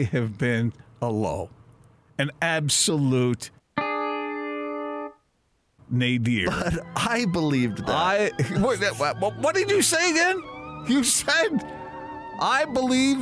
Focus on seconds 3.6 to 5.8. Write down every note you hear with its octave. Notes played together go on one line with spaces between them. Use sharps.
D4 G#4